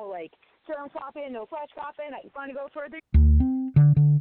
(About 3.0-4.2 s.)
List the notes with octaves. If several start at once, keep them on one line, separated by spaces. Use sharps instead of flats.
D2
C4
D3
D3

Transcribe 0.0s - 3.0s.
like term swapping, no flash swapping. If you want to go further,